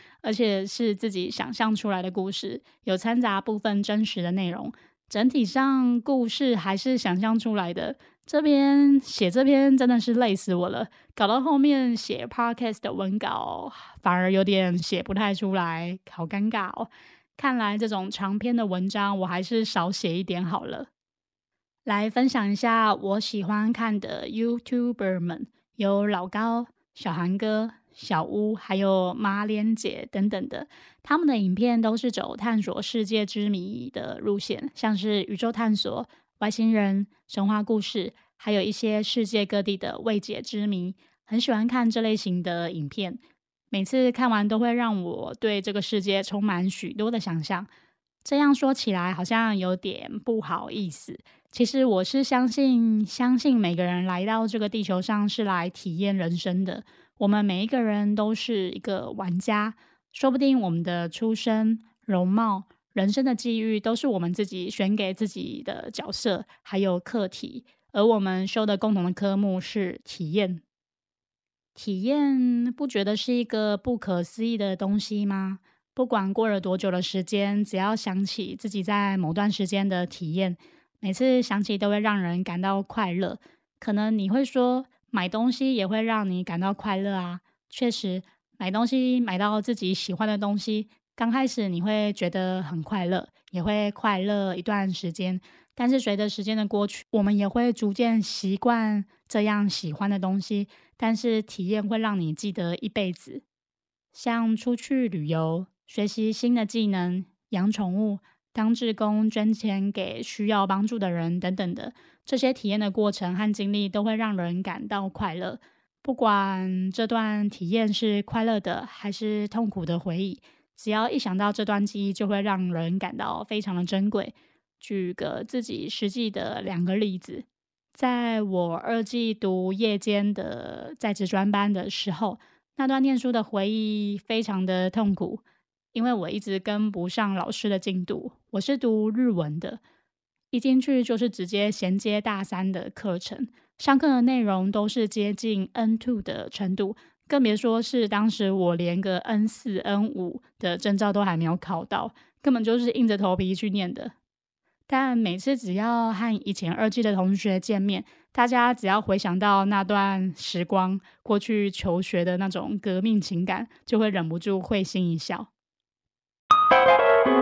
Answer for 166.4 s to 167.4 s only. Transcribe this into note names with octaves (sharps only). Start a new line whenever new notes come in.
D#6
E4 C5 F#5 G5
C5 F5 G#5
A#4 C#5 E5 A5
B3 C4 F#4 G#4